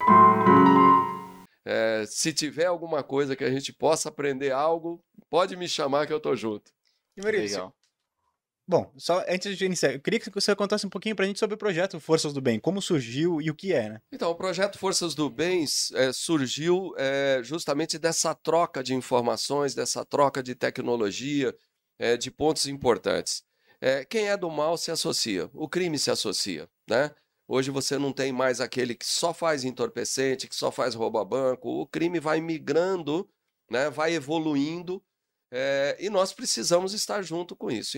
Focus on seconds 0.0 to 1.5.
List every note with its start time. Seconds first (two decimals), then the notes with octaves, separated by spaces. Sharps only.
0.01 B5
0.07 A2 F#3 C6
0.41 C6
0.46 C#3 F#3 B5
0.57 B5
0.66 A#5
0.76 C6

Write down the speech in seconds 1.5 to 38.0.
É, se tiver alguma coisa que a gente possa aprender algo, pode me chamar que eu tô junto. E Maurício, Legal. bom, só antes de iniciar, eu queria que você contasse um pouquinho pra gente sobre o projeto Forças do Bem, como surgiu e o que é, né? Então, o projeto Forças do Bem é, surgiu é, justamente dessa troca de informações, dessa troca de tecnologia, é, de pontos importantes. É, quem é do mal se associa, o crime se associa, né? Hoje você não tem mais aquele que só faz entorpecente, que só faz rouba-banco, o crime vai migrando, né? vai evoluindo, é, e nós precisamos estar junto com isso.